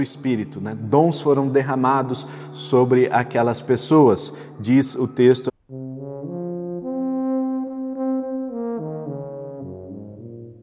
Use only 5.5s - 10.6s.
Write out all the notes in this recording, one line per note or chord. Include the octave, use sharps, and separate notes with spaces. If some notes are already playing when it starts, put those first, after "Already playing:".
C3
C#3
F3
C4
C4
C4
C4
A#3
D#3
C#3
F#2
G#2
A#2